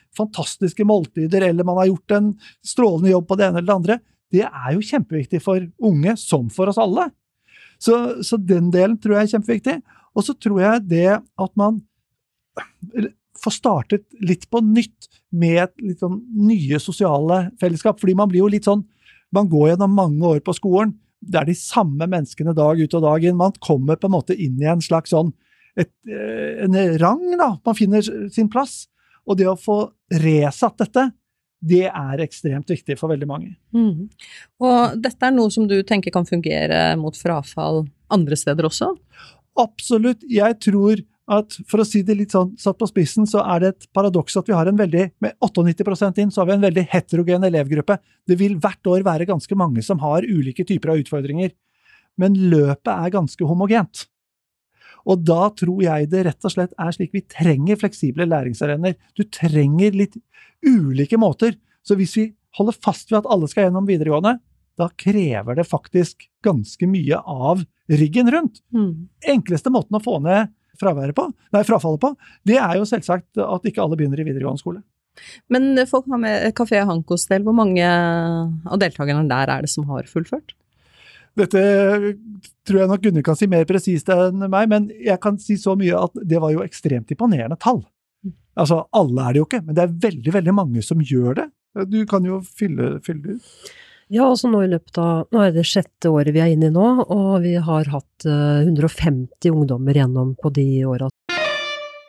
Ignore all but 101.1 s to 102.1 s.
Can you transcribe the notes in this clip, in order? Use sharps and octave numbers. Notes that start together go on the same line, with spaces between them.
F4
D#5
D5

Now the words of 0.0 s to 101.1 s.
fantastiske måltider, eller man har gjort en strålende jobb på det ene eller det andre, det er jo kjempeviktig for unge, som for oss alle. Så, så den delen tror jeg er kjempeviktig. Og så tror jeg det at man får startet litt på nytt med litt sånn nye sosiale fellesskap, fordi man blir jo litt sånn Man går gjennom mange år på skolen, det er de samme menneskene dag ut og dag inn. Man kommer på en måte inn i en slags sånn et, eh, en rang, da. Man finner sin plass. Og det å få resatt dette, det er ekstremt viktig for veldig mange. Mm. Og dette er noe som du tenker kan fungere mot frafall andre steder også? Absolutt. Jeg tror at for å si det litt sånn satt på spissen, så er det et paradoks at vi har en veldig Med 98% inn, så har vi en veldig heterogen elevgruppe. Det vil hvert år være ganske mange som har ulike typer av utfordringer. Men løpet er ganske homogent. Og da tror jeg det rett og slett er slik vi trenger fleksible læringsarenaer. Du trenger litt ulike måter. Så hvis vi holder fast ved at alle skal gjennom videregående, da krever det faktisk ganske mye av riggen rundt. Mm. Enkleste måten å få ned fraværet på, nei, frafallet på, det er jo selvsagt at ikke alle begynner i videregående skole. Men folk har med Kafé Hankos del, hvor mange av deltakerne der er det som har fullført? Dette tror jeg nok Gunnar kan si mer presist enn meg, men jeg kan si så mye at det var jo ekstremt imponerende tall. Altså, alle er det jo ikke, men det er veldig, veldig mange som gjør det. Du kan jo fylle, fylle ut. Ja, altså nå i løpet av Nå er det sjette året vi er inne i nå, og vi har hatt uh, 150 ungdommer gjennom på de åra.